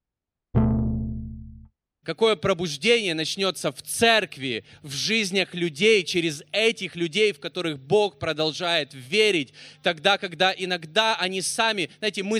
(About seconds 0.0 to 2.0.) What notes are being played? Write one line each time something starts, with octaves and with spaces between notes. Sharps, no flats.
D1 B2 A3